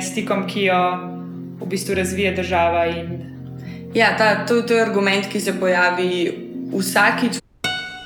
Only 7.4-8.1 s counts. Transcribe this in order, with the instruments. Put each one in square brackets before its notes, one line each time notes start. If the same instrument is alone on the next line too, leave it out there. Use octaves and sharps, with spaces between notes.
[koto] F#5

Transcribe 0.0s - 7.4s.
stikom, ki jo v bistvu razvije država? In... Ja, ta, to, to je argument, ki se pojavi vsakič,